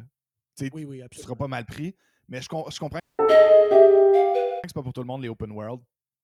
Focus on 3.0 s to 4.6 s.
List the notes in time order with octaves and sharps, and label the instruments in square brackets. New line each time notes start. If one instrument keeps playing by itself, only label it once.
[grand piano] A4
[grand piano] G#4 [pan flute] D#5
[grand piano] G4 [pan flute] E5
[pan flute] F5
B4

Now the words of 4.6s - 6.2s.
que c'est pas pour tout le monde les open world.